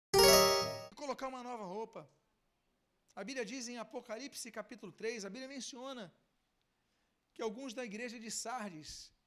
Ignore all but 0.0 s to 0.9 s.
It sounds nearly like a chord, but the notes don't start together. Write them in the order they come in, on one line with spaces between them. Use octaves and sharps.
G4 A#4 C#5 E5 D#5